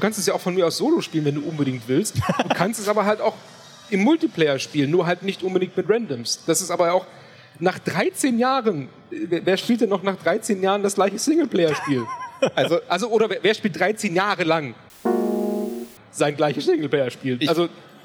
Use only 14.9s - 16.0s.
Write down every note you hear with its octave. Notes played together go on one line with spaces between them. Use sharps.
G#3 A#3 F4 F#4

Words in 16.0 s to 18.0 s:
sein gleiches Singleplayer-Spiel? Also,